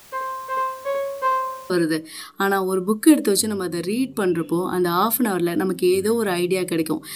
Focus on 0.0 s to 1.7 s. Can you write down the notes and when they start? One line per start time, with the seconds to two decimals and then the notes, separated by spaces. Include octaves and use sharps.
0.12 C5
0.49 C5
0.85 C#5
1.22 C5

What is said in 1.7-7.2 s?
வருது. ஆனால் ஒரு புக் எடுத்து வச்சு நம்ம அதை ரீட் பண்ணுறப்போ அந்த ஆஃப் அன் ஹவரில் நமக்கு ஏதோ ஒரு ஐடியா கிடைக்கும்.